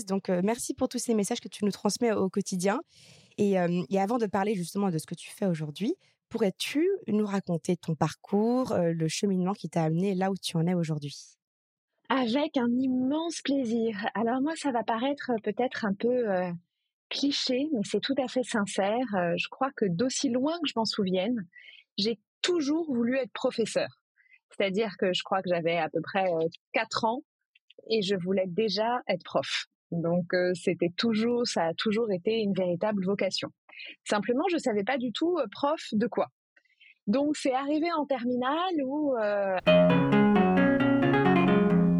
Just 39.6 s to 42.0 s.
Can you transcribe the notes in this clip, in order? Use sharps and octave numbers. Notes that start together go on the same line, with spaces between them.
F2 D#5
C#3 B4
G#3 G#4
F#2 F#4
B2 C#4
B2 C#4
C#3 F4
G#4
F#2 F#4
F4
G#3 F4
F2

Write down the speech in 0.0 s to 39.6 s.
Donc, euh, merci pour tous ces messages que tu nous transmets au quotidien. Et, euh, et avant de parler justement de ce que tu fais aujourd'hui, pourrais-tu nous raconter ton parcours, euh, le cheminement qui t'a amené là où tu en es aujourd'hui? Avec un immense plaisir. Alors moi, ça va paraître peut-être un peu cliché, mais c'est tout à fait sincère. je crois que d'aussi loin que je m'en souvienne, j'ai toujours voulu être professeur. C'est-à-dire que je crois que j'avais à peu près euh, quatre ans et je voulais déjà être prof. Donc euh, c'était toujours, ça a toujours été une véritable vocation. Simplement, je savais pas du tout euh, prof de quoi. Donc c'est arrivé en terminale où,